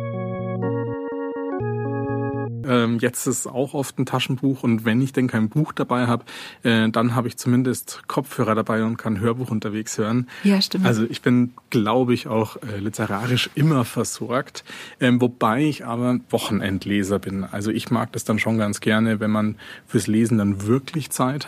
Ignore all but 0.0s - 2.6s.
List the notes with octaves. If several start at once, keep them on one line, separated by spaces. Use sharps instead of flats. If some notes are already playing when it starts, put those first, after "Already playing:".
Already playing: A#2 C#5
F#3
A#2
C#4 A#4
C#4
C#4
C#4
F#4
A#2 G#4
C#4
A#2
A#2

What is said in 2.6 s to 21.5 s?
Ähm, jetzt ist es auch oft ein Taschenbuch und wenn ich denn kein Buch dabei habe, äh, dann habe ich zumindest Kopfhörer dabei und kann Hörbuch unterwegs hören. Ja, stimmt. Also ich bin, glaube ich, auch äh, literarisch immer versorgt, ähm, wobei ich aber Wochenendleser bin. Also ich mag das dann schon ganz gerne, wenn man fürs Lesen dann wirklich Zeit